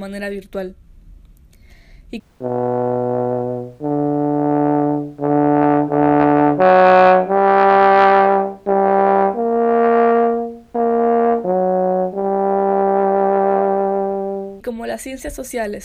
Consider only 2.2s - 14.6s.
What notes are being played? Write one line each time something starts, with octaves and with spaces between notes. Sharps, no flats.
B2
D3
D3
D3
F#3
G3
G3
A#3
A#3
F#3
G3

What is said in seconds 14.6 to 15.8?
como las ciencias sociales